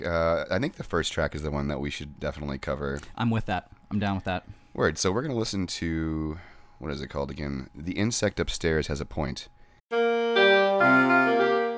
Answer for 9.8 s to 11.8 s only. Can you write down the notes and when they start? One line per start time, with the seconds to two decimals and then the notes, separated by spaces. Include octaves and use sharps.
9.91 A#3
10.36 G3 G4
10.81 C3 F4
11.10 F4
11.25 A#3
11.39 G4